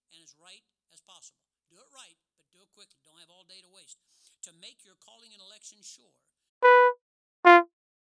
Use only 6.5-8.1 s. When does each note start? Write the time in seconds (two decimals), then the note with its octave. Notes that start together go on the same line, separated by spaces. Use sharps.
6.63 B4
7.45 F4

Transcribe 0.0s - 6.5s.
and as right as possible. Do it right, but do it quickly. Don't have all day to waste. To make your calling and election sure.